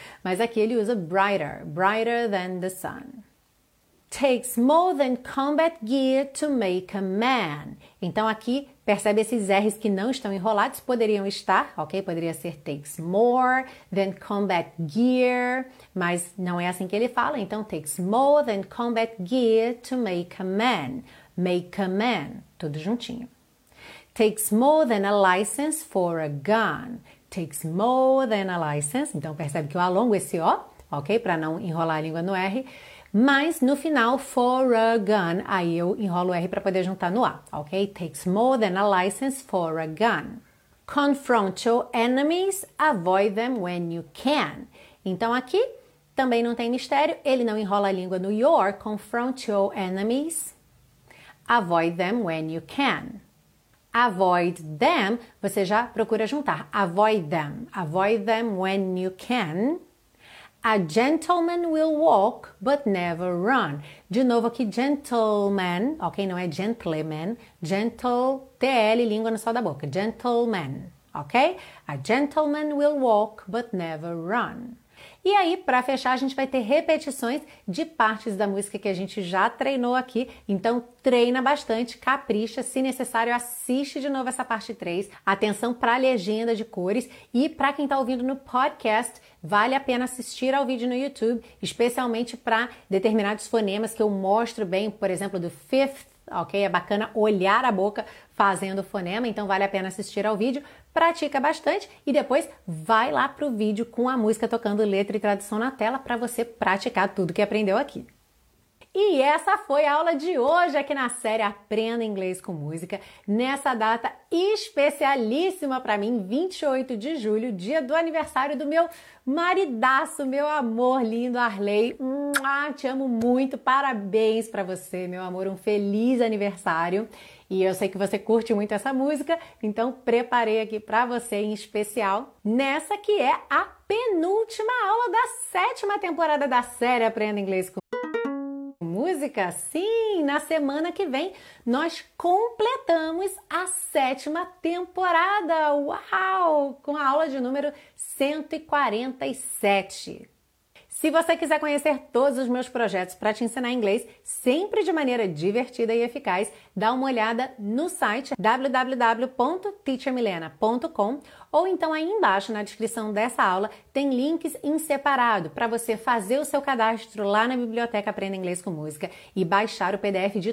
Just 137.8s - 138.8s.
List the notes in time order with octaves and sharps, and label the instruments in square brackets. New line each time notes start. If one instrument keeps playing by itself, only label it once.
[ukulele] B4
D#4
A#4
C#4